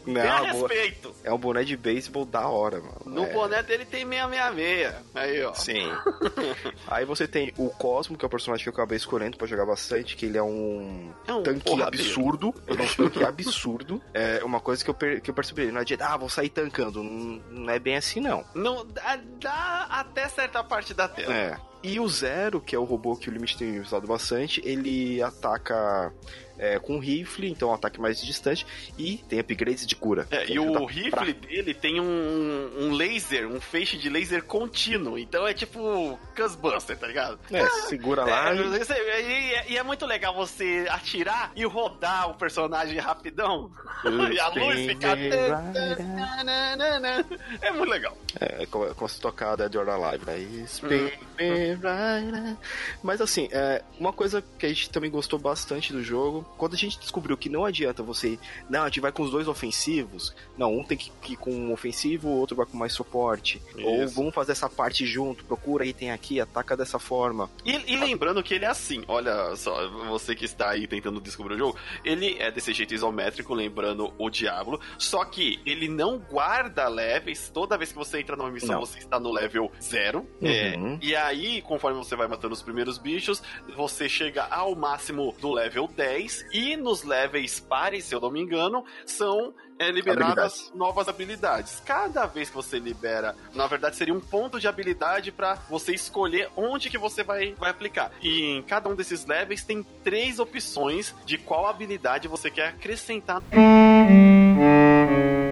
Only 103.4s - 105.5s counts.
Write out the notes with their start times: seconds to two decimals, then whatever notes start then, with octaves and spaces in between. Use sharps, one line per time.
103.53 A3
104.06 G3
104.57 D3
105.08 C#3